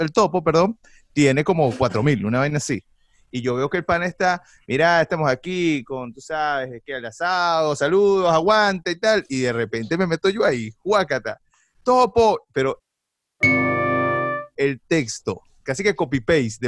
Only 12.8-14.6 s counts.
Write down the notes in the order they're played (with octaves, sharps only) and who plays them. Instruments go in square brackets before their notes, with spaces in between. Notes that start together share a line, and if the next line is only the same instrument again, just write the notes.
[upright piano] G#1 [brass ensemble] C3 D#3 F4 [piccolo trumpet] D5 [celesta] C#7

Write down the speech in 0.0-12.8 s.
el topo, perdón, tiene como 4 mil, una vaina así. Y yo veo que el pan está, mira, estamos aquí con, tú sabes, que el asado, saludos, aguante y tal. Y de repente me meto yo ahí, Juacata, topo, pero